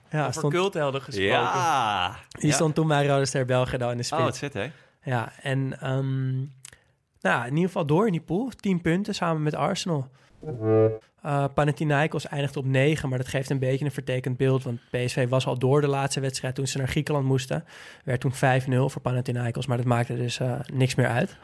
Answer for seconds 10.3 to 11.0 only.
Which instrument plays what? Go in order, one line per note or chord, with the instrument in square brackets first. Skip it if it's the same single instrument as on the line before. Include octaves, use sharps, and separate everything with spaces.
[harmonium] D#3
B2
A2